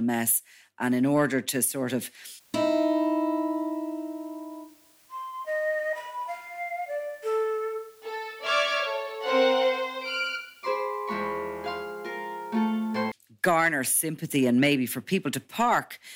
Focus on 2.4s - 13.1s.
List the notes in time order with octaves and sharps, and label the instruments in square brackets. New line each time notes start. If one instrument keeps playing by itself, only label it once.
[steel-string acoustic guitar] D#4 E4
[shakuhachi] C6
D#5
B5
F5
D5
A4
[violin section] A4
D5 E5 C#6 D6 F6 G#6
A4 C#5
C4 A#4 C5 F#5
C5
F6 F#6 D7
[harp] G#4 C5 B5 C6 D6
E2 F3 G#3 B5 C#6
G#4 F5 C6
F4 A#4
A3 F4 A4
A2 A4 C5 C6 G6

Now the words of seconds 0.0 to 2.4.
mess and in order to sort of